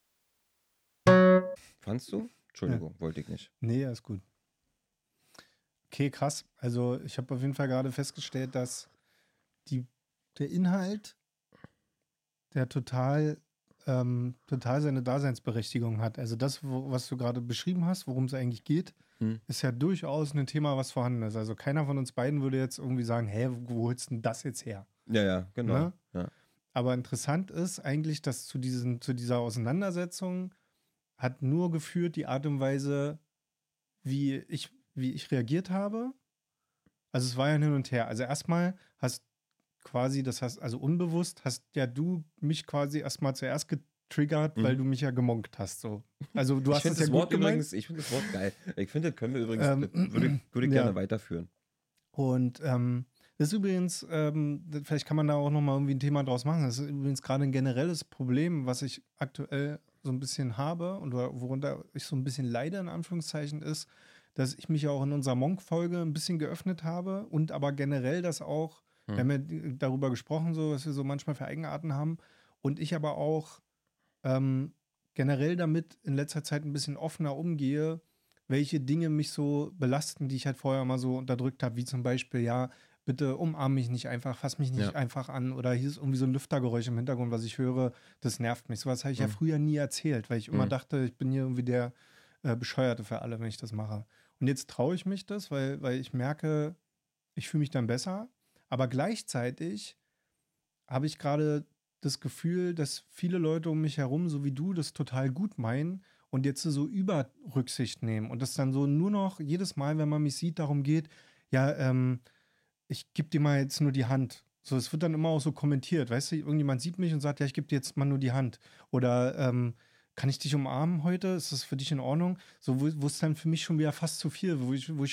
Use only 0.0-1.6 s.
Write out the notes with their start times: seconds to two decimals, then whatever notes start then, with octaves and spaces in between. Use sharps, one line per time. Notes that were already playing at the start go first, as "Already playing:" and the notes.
1.07 F#3